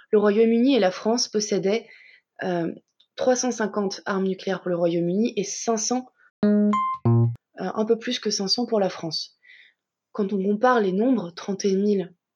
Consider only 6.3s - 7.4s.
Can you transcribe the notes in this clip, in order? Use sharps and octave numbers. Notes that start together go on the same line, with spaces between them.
G#3
C6
A#2